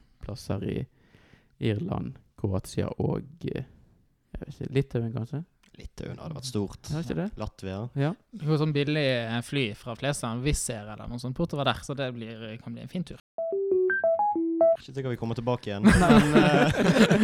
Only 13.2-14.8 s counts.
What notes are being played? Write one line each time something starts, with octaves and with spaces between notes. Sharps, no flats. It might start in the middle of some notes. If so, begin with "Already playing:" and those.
E5
G4
F#4
G6
E5
G#5
E4
E5